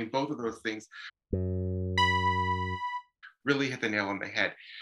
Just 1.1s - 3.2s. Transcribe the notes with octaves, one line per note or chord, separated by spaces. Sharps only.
F#2
B5